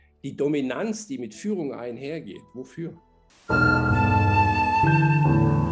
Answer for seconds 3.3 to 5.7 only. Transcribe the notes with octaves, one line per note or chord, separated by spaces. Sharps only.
E1 B1 A5 F6
G2 B3 A5
D3 E3 G6
E2 A2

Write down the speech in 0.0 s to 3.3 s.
die Dominanz, die mit Führung einhergeht. Wofür?